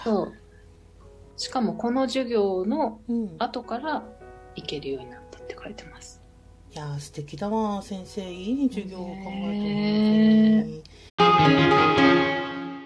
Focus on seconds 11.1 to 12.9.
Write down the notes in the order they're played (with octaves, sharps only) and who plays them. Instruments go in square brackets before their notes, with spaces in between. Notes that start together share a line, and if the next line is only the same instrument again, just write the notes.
[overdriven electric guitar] F3 [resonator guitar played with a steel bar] G#4
[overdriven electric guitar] D#3
[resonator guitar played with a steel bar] C#4
[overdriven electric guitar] F3
[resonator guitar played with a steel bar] G#4
[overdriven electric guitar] D#3
[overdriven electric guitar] F3 [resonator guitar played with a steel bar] C#4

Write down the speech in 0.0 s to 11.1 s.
そう。しかもこの授業のうん。後から行けるようになったって書いてます。いやー素敵だわ先生いい授業を考えてねるのに